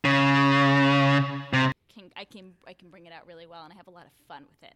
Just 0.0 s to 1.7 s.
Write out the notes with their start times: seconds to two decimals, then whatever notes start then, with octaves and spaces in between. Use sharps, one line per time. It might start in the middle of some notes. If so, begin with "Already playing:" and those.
0.05 C#3
1.53 C3